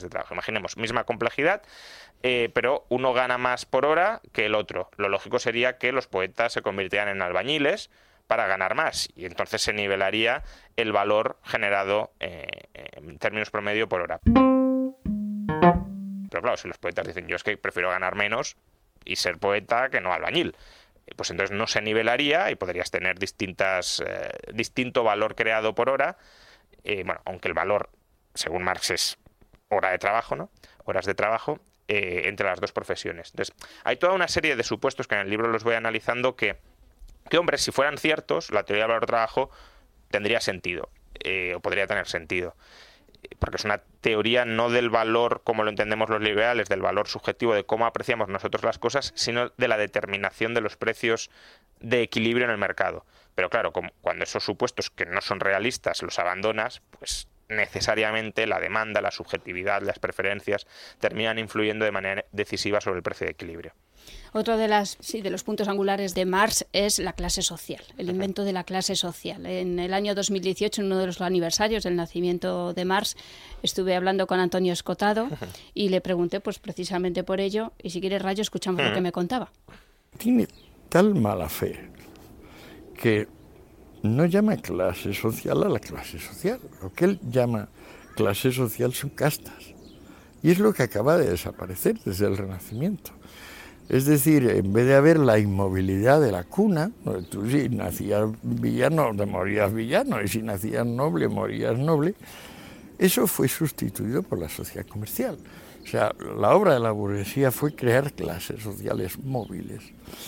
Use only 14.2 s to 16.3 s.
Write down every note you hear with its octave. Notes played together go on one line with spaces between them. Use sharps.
A#3
C4
G#3
D#3
F3
G3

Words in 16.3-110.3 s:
Pero claro, si los poetas dicen yo es que prefiero ganar menos, y ser poeta que no albañil. Pues entonces no se nivelaría y podrías tener distintas, eh, distinto valor creado por hora. Eh, bueno, aunque el valor, según Marx, es hora de trabajo, ¿no? Horas de trabajo eh, entre las dos profesiones. Entonces, hay toda una serie de supuestos que en el libro los voy analizando que, que hombre, si fueran ciertos, la teoría del valor trabajo tendría sentido, o podría tener sentido porque es una teoría no del valor como lo entendemos los liberales, del valor subjetivo de cómo apreciamos nosotros las cosas, sino de la determinación de los precios de equilibrio en el mercado. Pero claro, cuando esos supuestos que no son realistas los abandonas, pues necesariamente la demanda, la subjetividad, las preferencias terminan influyendo de manera decisiva sobre el precio de equilibrio. Otro de, las, sí, de los puntos angulares de Marx es la clase social, el invento de la clase social. En el año 2018, en uno de los aniversarios del nacimiento de Marx, estuve hablando con Antonio Escotado y le pregunté pues precisamente por ello, y si quieres Rayo, escuchamos lo que me contaba. Tiene tal mala fe que no llama clase social a la clase social. Lo que él llama clase social son castas. Y es lo que acaba de desaparecer desde el Renacimiento. Es decir, en vez de haber la inmovilidad de la cuna, tú si nacías villano, te morías villano, y si nacías noble, morías noble, eso fue sustituido por la sociedad comercial. O sea, la obra de la burguesía fue crear clases sociales móviles,